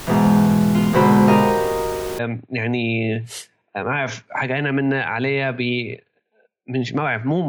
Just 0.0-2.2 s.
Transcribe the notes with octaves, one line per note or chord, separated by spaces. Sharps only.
G#2 B2 E3
B3 F4
G#2 B2 D3 F#4 C5 B5
F#4 G4 A#4 D#5 F5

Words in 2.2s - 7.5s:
يعني ما أعرف حكينا منها عليها ب من ما بعرف مو